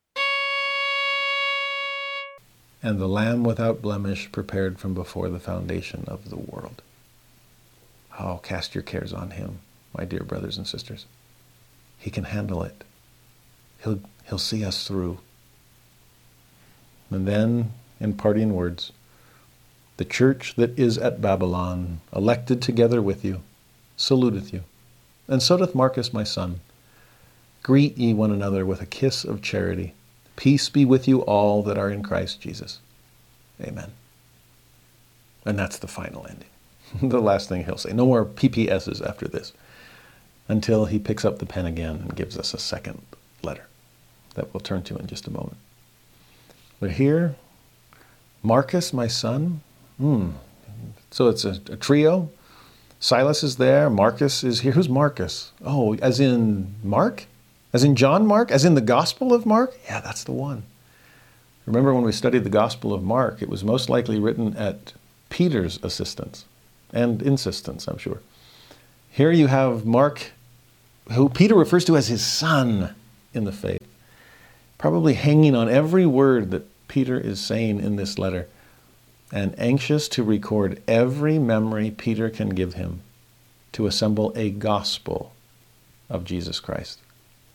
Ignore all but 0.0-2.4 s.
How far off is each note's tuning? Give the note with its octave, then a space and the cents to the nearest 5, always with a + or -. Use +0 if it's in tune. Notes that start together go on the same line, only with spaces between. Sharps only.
C#5 +10